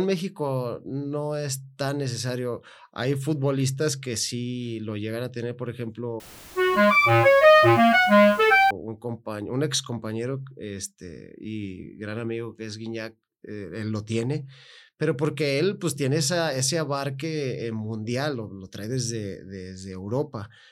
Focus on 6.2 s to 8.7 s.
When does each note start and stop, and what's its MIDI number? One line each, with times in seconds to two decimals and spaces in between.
6.56 6.71 66
6.75 6.90 56
6.90 7.02 86
7.07 7.19 46
7.23 7.39 73
7.42 7.63 75
7.64 7.72 46
7.77 7.89 58
7.93 8.03 78
8.09 8.30 56
8.38 8.46 69
8.51 8.68 79